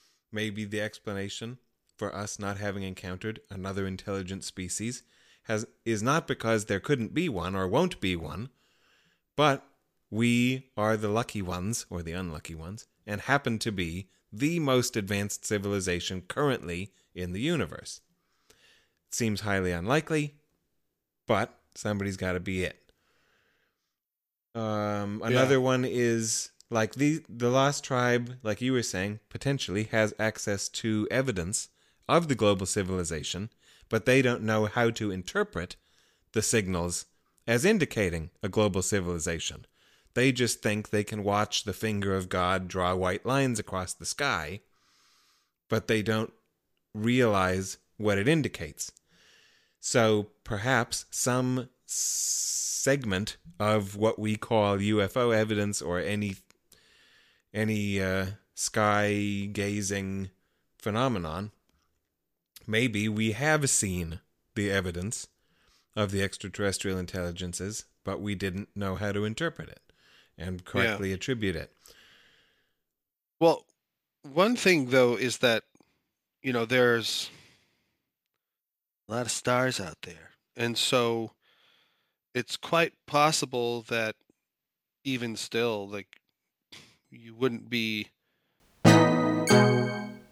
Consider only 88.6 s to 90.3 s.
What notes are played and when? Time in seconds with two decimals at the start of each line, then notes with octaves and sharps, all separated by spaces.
88.85 A2 E3 B3 D#4 D#5 B6
89.47 B2 G#3 G6 C#7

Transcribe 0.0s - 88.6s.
Maybe the explanation for us not having encountered another intelligent species has is not because there couldn't be one or won't be one, but we are the lucky ones or the unlucky ones and happen to be the most advanced civilization currently in the universe. It seems highly unlikely, but somebody's got to be it. Um, another Yeah. one is like the the lost tribe, like you were saying, potentially has access to evidence of the global civilization, but they don't know how to interpret the signals as indicating a global civilization. They just think they can watch the finger of God draw white lines across the sky, but they don't realize what it indicates. So perhaps some segment of what we call UFO evidence or any any uh, sky gazing phenomenon, maybe we have seen the evidence of the extraterrestrial intelligences, but we didn't know how to interpret it and correctly attribute it. well, one thing though is that you know there's a lot of stars out there, and so it's quite possible that even still, like you wouldn't be,